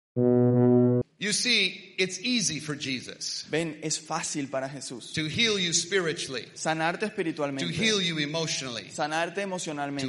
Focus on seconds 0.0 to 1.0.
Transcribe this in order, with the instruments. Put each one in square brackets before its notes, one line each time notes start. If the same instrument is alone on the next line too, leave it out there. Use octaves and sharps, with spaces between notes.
[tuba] B2
B2